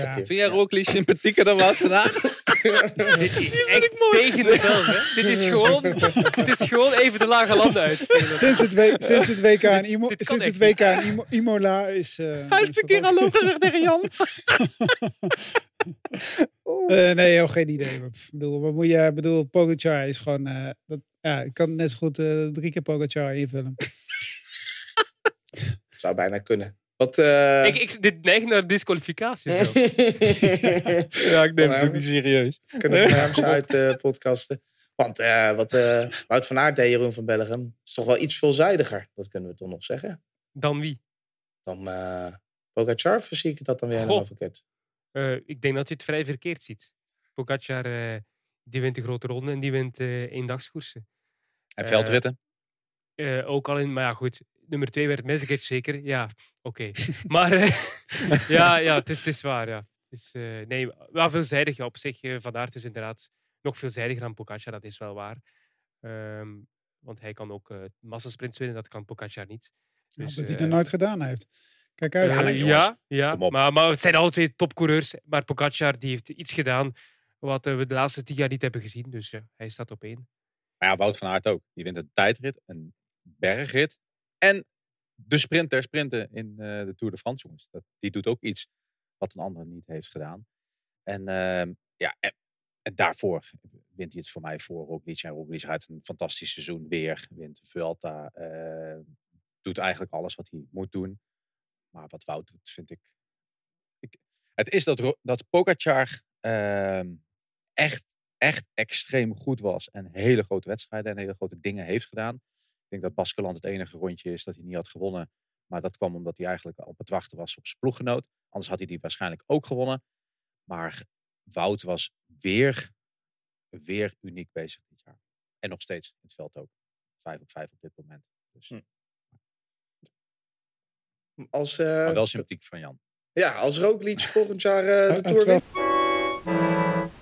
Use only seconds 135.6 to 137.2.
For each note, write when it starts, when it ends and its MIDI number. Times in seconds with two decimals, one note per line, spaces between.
135.75 136.34 43
135.75 136.34 61
135.75 136.34 64
135.75 136.34 66
135.75 136.34 85
136.46 137.02 45
136.46 137.02 49
136.46 137.02 52
136.46 137.02 53
136.46 137.02 55
136.46 137.02 64